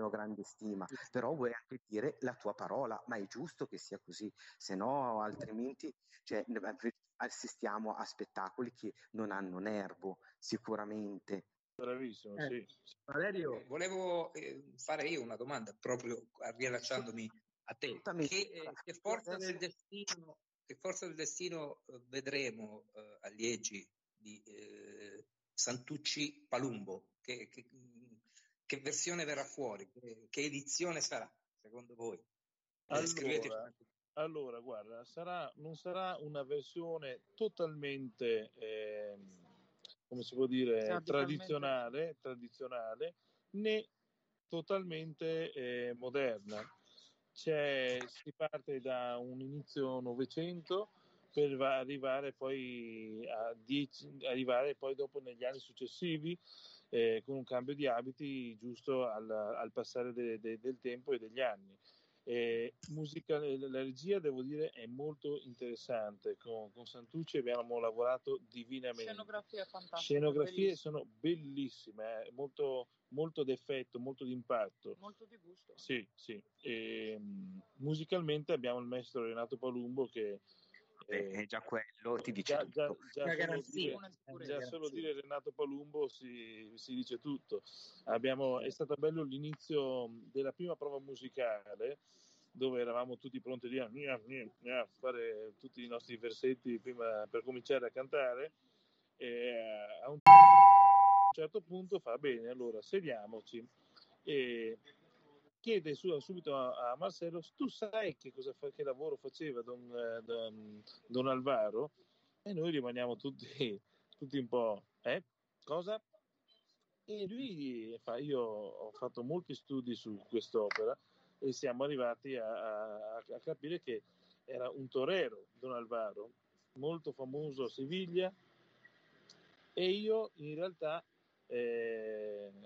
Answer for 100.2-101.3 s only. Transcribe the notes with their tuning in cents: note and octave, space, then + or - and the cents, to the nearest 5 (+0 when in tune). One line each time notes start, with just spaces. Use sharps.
G5 +20 B5 -5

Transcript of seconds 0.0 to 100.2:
ho grande stima, però vuoi anche dire la tua parola, ma è giusto che sia così, se no altrimenti cioè, assistiamo a spettacoli che non hanno nervo, sicuramente. Bravissimo, Eh, sì. Valerio, Volevo eh, fare io una domanda proprio riallacciandomi a te. Che, eh, che forza del destino, che forza del destino eh, vedremo eh, agli Egi di eh, Santucci Palumbo? Che, che- che versione verrà fuori? Che, che edizione sarà, secondo voi? Eh, Allora, allora, guarda, sarà, non sarà una versione totalmente, ehm, come si può dire, tradizionale, tradizionale, né totalmente eh, moderna. C'è, si parte da un inizio Novecento per va- arrivare poi a dieci, arrivare poi dopo negli anni successivi eh, con un cambio di abiti giusto al, al passare de- de- del tempo e degli anni. Eh, musica, la regia, devo dire, è molto interessante. Con, con Santucci abbiamo lavorato divinamente. Scenografie bellissima. sono bellissime, eh, molto, molto d'effetto, molto d'impatto. Molto di gusto. Sì, sì. E, mh, musicalmente abbiamo il maestro Renato Palumbo che Eh, già quello ti dice già, già- tutto. già Una solo garanzia. dire, già Garanzia. solo dire Renato Palumbo si, si dice tutto. Abbiamo- è stato bello l'inizio della prima prova musicale dove eravamo tutti pronti a, dire, "Nia, nia, nia", fare tutti i nostri versetti prima per cominciare a cantare e eh, a un